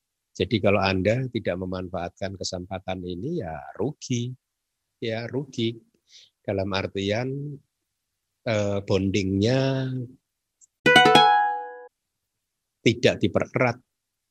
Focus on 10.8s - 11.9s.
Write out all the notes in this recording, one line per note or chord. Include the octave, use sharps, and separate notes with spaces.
B4
F#5
A4
G#5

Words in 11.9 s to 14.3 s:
tidak dipererat